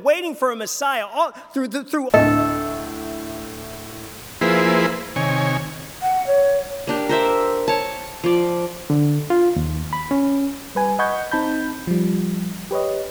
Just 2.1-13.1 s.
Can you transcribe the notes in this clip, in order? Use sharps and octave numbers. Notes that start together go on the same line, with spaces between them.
D2 A2 A4 D#5 E5
F3 A#3 E4 G#4 B4 C5
C3 D#3 C#5 G#5
F#5
C#5
A#3 D4 G4
A#4 C5 E5
C#5 A5
F3 D5
D3
F4
D#2
B5
C#4
G3 B4 G#5
D#5 F#5 B5 C#6 G6 G#6
C4 D#4 A5 B5 G6
F3 G3
G4 B4 C#5 D#5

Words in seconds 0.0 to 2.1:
waiting for a Messiah, all, through, the, through